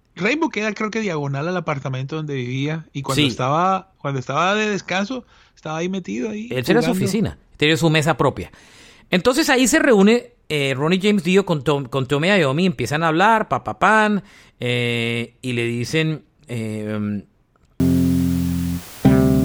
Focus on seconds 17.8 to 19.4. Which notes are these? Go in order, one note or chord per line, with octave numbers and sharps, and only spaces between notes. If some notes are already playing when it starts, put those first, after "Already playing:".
Already playing: F2 C3
D2 C3 G3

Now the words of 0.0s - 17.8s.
Rainbow queda creo que diagonal al apartamento donde vivía y cuando estaba cuando estaba de descanso estaba ahí metido ahí. Esa era su oficina, tenía su mesa propia. Entonces ahí se reúne eh, Ronnie James Dio con, Tom, con Tommy Iommi, empiezan a hablar, papapán, eh, y le dicen, eh,